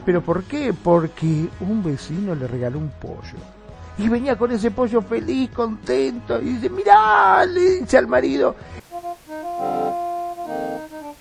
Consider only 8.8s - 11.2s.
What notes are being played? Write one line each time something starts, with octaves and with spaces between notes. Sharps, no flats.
F4
F4
D#4
F4
F2 D3 G3 C4
F4
F2 D#3 A#3 D#4
D#4
D4